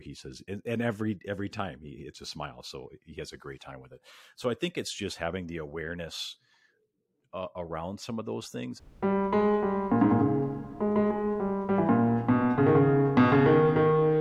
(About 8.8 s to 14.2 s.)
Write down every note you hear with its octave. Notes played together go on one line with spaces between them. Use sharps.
G3
G#3
G3
A#2
G#2
A#2
C#3
G#3
G#3
G#3
G3
G3
E3
A#2
B2
C#3
D#3
C#3
B2
C#3
D#3
D#3